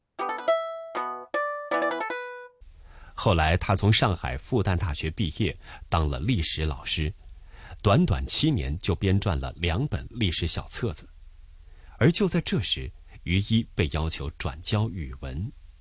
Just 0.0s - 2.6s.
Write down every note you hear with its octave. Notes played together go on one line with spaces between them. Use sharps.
D3 B3 G4
A4
B4
E5
B2 B3
D5
E3 B3 D5
D5
B4
A4
B4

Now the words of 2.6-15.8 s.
后来，他从上海复旦大学毕业，当了历史老师，短短七年就编撰了两本历史小册子。而就在这时，于一被要求转教语文。